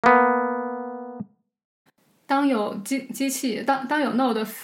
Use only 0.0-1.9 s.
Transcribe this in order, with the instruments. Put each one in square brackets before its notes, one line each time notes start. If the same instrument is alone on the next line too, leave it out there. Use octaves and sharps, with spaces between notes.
[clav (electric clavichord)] A#3 B3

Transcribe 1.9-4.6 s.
当有机机器当当有 node